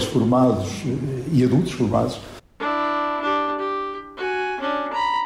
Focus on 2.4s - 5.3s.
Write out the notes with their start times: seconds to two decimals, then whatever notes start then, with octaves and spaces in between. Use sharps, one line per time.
2.60 D4 E4
3.21 D4 G4
3.58 G4
4.17 F#4 G#5
4.60 C#4 D4
4.93 A#5 B5